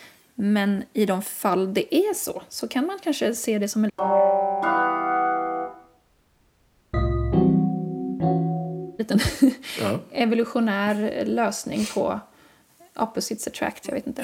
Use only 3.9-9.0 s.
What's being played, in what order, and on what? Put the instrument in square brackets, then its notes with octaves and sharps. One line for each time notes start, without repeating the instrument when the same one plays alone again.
[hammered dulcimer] F#3 G3
E3 B3 F5 F#5
[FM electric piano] C2 A2 F4 D#5 B6
E3 F#3 G3 C4 F#4
E3 C#4 F4 F#4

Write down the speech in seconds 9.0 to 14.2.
liten ja. evolutionär lösning på opposites attract, jag vet inte.